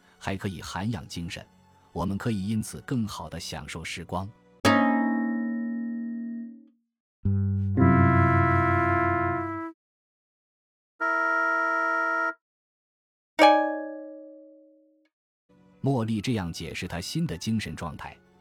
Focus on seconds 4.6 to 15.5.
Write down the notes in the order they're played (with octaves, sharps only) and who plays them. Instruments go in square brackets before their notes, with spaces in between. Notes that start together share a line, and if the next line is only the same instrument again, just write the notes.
[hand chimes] A#3 A#6 [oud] C#4 D#4
[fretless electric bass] G2
[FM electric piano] F#2 C3 [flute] E4 [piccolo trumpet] F4
[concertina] E4 A#4
[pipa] D#4 C#5 D5 G#5